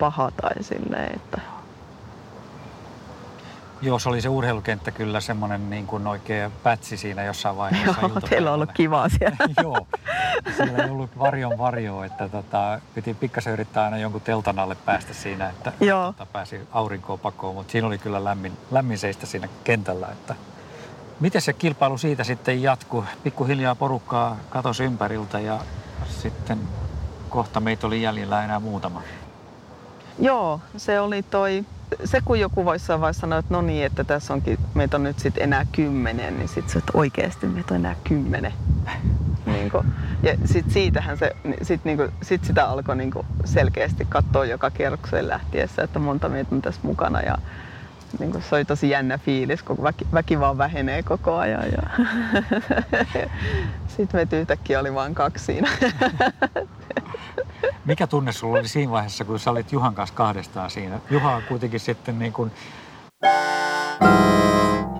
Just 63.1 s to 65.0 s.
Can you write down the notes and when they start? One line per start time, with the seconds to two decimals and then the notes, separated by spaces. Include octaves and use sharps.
63.23 D3 F3 D5 F#5 G5
64.01 C2 G#2 F3 E4 B4 C5 D#5 F#5